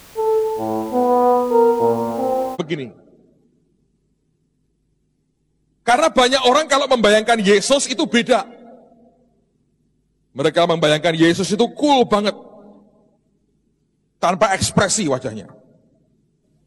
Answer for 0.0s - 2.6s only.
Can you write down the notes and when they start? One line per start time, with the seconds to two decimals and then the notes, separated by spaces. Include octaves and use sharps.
0.17 A4
0.58 A2
0.93 B3
1.50 A#4
1.80 A#2
2.18 C4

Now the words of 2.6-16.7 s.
begini. Karena banyak orang kalau membayangkan Yesus itu beda. Mereka membayangkan Yesus itu cool banget. Tanpa ekspresi wajahnya